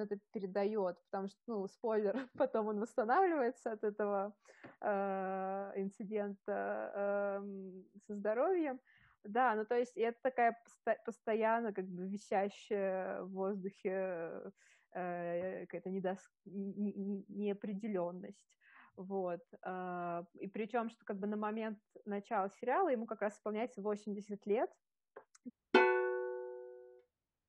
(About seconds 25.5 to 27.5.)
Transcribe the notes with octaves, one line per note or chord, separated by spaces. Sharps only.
F#4 B4 A5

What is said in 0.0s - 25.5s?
это передает, потому что, ну, спойлер, потом он восстанавливается от этого э, инцидента э, со здоровьем. Да, ну то есть это такая посто- постоянно как бы висящая в воздухе э, какая-то недос... неопределенность. Вот. Э, и причем, что как бы на момент начала сериала ему как раз исполняется 80 лет,